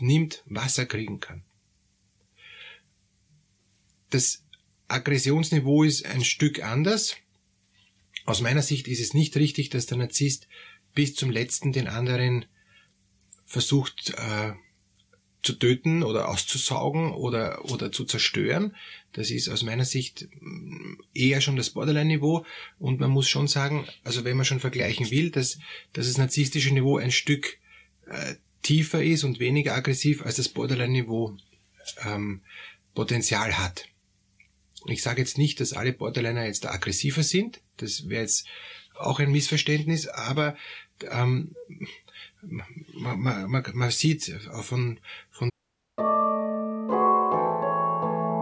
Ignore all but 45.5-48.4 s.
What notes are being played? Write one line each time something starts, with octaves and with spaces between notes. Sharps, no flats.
A3 D5 D#5
F#4 G#4 B4 C5
E3 A4 G5
C#5
E3 A3